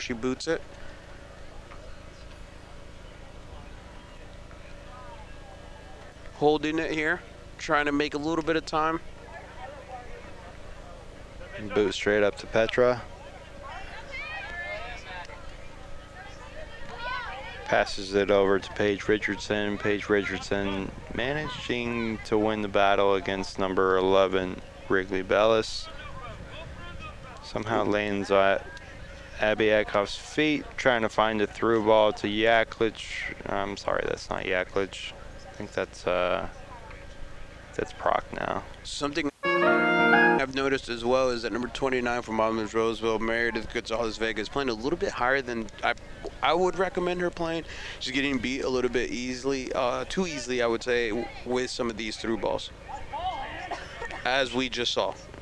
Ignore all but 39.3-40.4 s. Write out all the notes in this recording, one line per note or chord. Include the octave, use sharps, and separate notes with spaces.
F3 C#5
C#5
A#3 D#4 D#5 F5
F3
A#3 D#4
F3 G#5